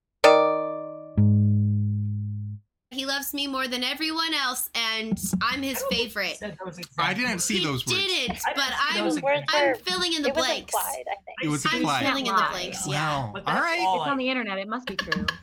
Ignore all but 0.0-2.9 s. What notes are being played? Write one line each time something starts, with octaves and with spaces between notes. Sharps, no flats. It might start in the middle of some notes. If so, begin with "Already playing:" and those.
D#3 D5
G#2